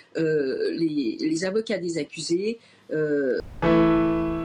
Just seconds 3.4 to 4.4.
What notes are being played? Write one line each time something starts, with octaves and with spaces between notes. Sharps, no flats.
E3 A3 E4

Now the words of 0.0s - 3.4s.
euh, les, avocats des accusés